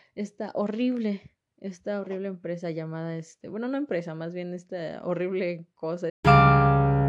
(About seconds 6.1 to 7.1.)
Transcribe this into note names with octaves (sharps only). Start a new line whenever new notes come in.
C#2 G3 F5 D6 E7